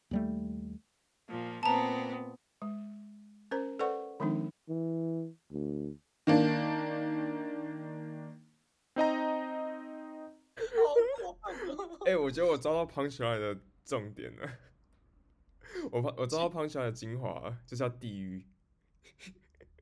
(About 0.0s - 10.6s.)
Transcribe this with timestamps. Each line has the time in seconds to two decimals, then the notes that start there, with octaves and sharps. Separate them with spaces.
0.11 D#2 G3 A3
1.28 A#2 F3
1.63 A#2 B3 C4 A5 A#5
2.62 G#3
3.51 C#4 A#4 C5 A#5
3.79 A4 B4 C5 D5 F#5 C#6
4.20 D#3 F3 G#3 C4 D4 D#4
4.69 E3
5.52 D2
6.27 D#3 A#3 D4
8.96 C4 D#4 D#5 A#5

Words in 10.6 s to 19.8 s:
好过分哦！哎、欸，我觉得我抓到 punchline 的重点了。我我抓到 punchline 的精华，就是要地狱。